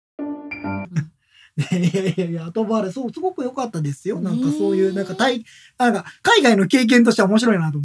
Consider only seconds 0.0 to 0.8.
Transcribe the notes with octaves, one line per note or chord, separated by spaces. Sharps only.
D4
D7
G2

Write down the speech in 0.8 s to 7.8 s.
いやいやいや、後回り、そう、すごく良かったですよ。なんかそういう、なんか、対、なんか、海外の経験としては面白いなと思う。